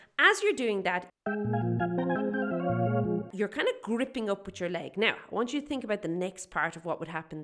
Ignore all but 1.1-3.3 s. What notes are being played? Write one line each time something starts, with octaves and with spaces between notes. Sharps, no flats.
G#3 E5 G5
A#2
F5 G#5
F3
F3 F5 G#5
C4 G5 A#5
G#5
G#3 E5 G5
C4 G5
F5
F3 E5
C#5 F5
A#2
G#3
F3